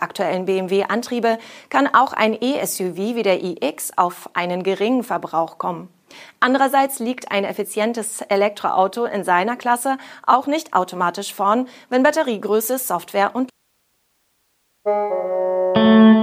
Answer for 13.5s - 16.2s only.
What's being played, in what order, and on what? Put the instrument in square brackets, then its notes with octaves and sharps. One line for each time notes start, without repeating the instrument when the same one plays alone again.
[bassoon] G#3
F#3
F#3
[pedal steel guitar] A3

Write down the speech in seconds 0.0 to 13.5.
aktuellen BMW-Antriebe kann auch ein E-SUV wie der iX auf einen geringen Verbrauch kommen. Andererseits liegt ein effizientes Elektroauto in seiner Klasse auch nicht automatisch vorn, wenn Batteriegröße, Software und